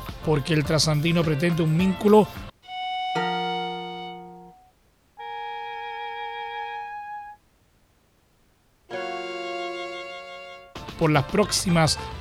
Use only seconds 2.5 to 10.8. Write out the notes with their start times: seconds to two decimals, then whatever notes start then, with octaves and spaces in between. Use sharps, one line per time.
2.67 F#5
3.15 F3 A#4
5.20 A#4 G#5
8.91 F#3 A#3 F4 C#5 F5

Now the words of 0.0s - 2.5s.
porque el trasandino pretende un vínculo